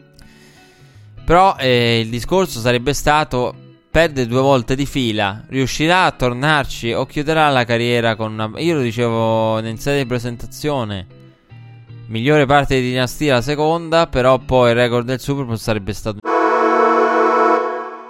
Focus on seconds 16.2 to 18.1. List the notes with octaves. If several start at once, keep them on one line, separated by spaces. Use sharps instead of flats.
A#3 E4 F#4 A4 B4